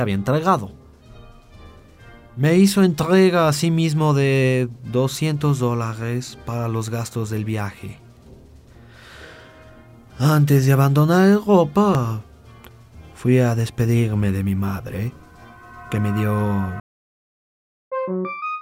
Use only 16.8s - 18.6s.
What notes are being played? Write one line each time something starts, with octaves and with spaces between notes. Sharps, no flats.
C5
F#3
D6
D#6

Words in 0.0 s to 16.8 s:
había entregado. Me hizo entrega a sí mismo de 200 dólares para los gastos del viaje. Antes de abandonar Europa, fui a despedirme de mi madre, que me dio